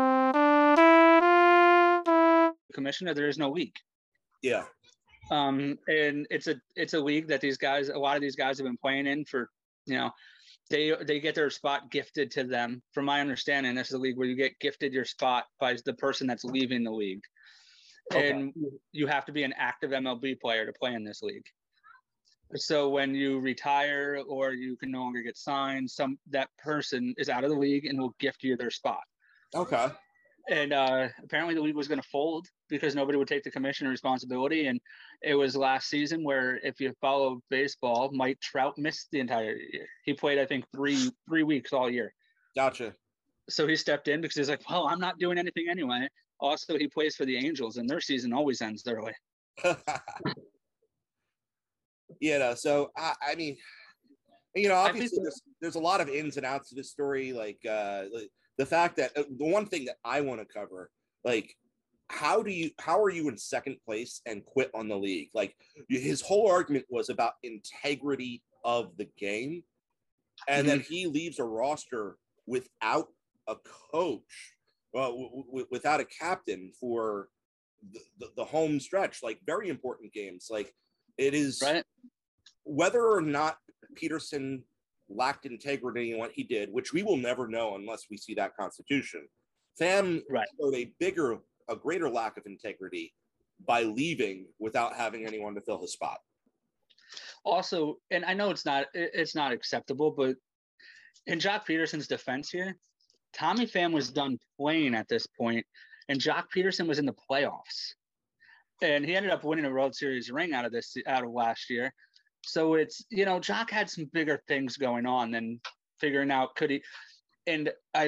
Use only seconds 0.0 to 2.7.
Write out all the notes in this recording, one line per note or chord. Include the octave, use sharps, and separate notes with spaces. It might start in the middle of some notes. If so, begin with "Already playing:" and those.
Already playing: C4
D4
E4
F4
E4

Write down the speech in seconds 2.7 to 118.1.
commissioner, there is no league. Yeah. Um, and it's a it's a league that these guys, a lot of these guys have been playing in for, you know, they they get their spot gifted to them. From my understanding, this is a league where you get gifted your spot by the person that's leaving the league, okay. and you have to be an active MLB player to play in this league. So when you retire or you can no longer get signed, some that person is out of the league and will gift you their spot. Okay and uh, apparently the league was going to fold because nobody would take the commission responsibility. And it was last season where, if you follow baseball, Mike Trout missed the entire year. He played, I think, three three weeks all year. Gotcha. So he stepped in because he's like, well, I'm not doing anything anyway. Also, he plays for the Angels, and their season always ends early. yeah. No, so I, I mean, you know, obviously there's, there's a lot of ins and outs to this story. Like, uh, like the fact that uh, the one thing that I want to cover, like, how do you how are you in second place and quit on the league? Like his whole argument was about integrity of the game, and mm-hmm. then he leaves a roster without a coach, well, w- w- without a captain for the, the, the home stretch, like very important games. Like it is right. whether or not Pederson lacked integrity in what he did, which we will never know unless we see that constitution. Pham right. showed a bigger, a greater lack of integrity by leaving without having anyone to fill his spot. Also, and I know it's not it's not acceptable, but in Joc Pederson's defense here, Tommy Pham was done playing at this point, and Joc Pederson was in the playoffs, and he ended up winning a World Series ring out of this out of last year. So it's, you know, Joc had some bigger things going on than figuring out could he. And I